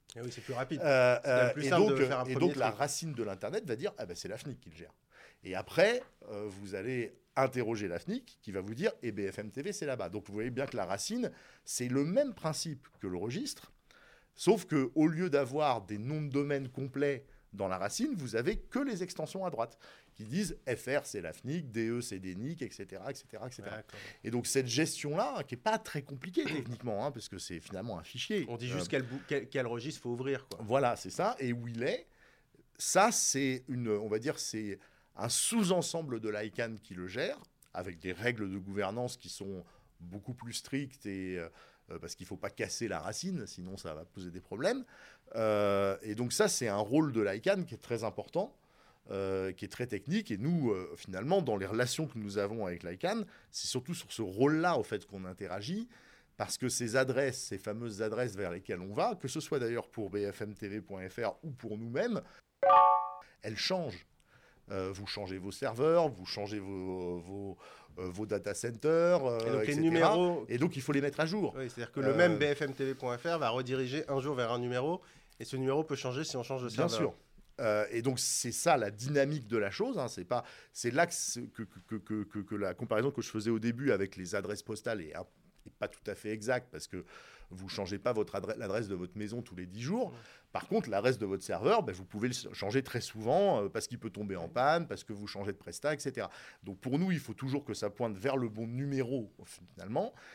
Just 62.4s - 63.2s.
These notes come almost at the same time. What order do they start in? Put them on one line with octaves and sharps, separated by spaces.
C#5 F#5 D6 A5 C#6